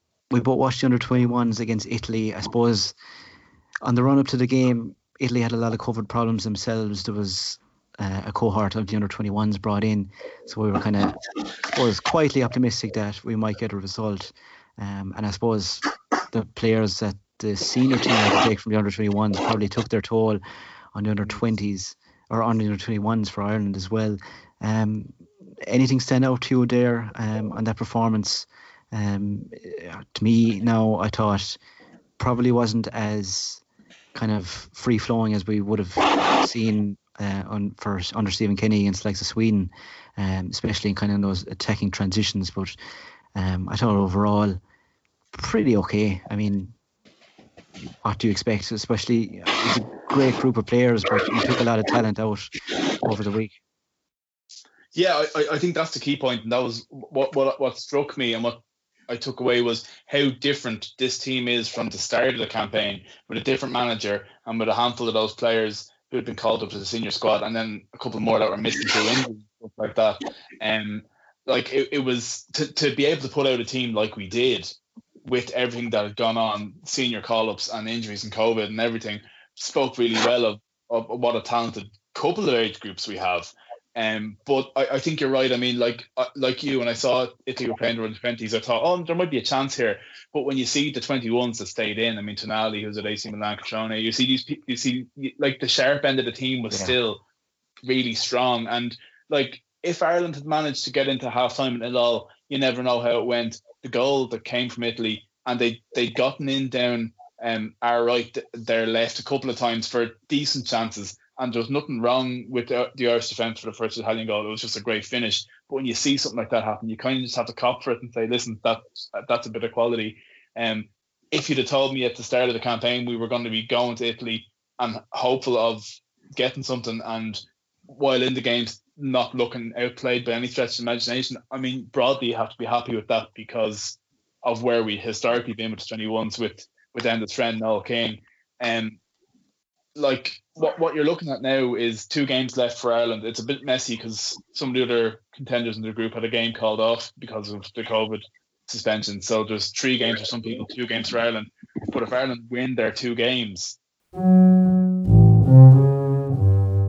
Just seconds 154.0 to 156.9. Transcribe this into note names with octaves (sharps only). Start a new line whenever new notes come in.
F#3
A1
C3
C#3
G2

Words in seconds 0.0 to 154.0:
we both watched the under 21s against Italy. I suppose on the run up to the game, Italy had a lot of COVID problems themselves. There was uh, a cohort of the under 21s brought in, so we were kind of, was quietly optimistic that we might get a result. Um, and I suppose the players that the senior team had to take from the under 21s probably took their toll on the under 20s or on the under 21s for Ireland as well. Um, anything stand out to you there um, on that performance? Um, to me, now I thought probably wasn't as kind of free flowing as we would have seen uh, on for under Stephen Kenny against likes of Sweden, um, especially in kind of those attacking transitions. But um, I thought overall pretty okay. I mean, what do you expect? Especially it's a great group of players, but you took a lot of talent out over the week. Yeah, I, I think that's the key point, and that was what what what struck me and what I took away was how different this team is from the start of the campaign with a different manager and with a handful of those players who had been called up to the senior squad and then a couple more that were missing through injuries stuff like that. And um, like it, it was to, to be able to put out a team like we did with everything that had gone on, senior call ups and injuries and COVID and everything, spoke really well of, of what a talented couple of age groups we have. Um, but I, I think you're right. I mean, like uh, like you, when I saw Italy were playing the twenties, I thought, oh, there might be a chance here. But when you see the twenty ones that stayed in, I mean, Tonali, who's at AC Milan, Cutrone, you see these, you see like the sharp end of the team was yeah. still really strong. And like if Ireland had managed to get into half time at all, you never know how it went. The goal that came from Italy, and they they'd gotten in down um our right, their left a couple of times for decent chances and there was nothing wrong with the, the Irish defence for the first Italian goal. It was just a great finish. But when you see something like that happen, you kind of just have to cop for it and say, listen, that that's a bit of quality. Um, if you'd have told me at the start of the campaign we were going to be going to Italy and hopeful of getting something, and while in the games not looking outplayed by any stretch of imagination, I mean, broadly you have to be happy with that because of where we historically been with the 21s with with Enda's friend Noel King. Um, like what what you're looking at now is two games left for Ireland. It's a bit messy because some of the other contenders in the group had a game called off because of the COVID suspension. So there's three games for some people, two games for Ireland. But if Ireland win their two games,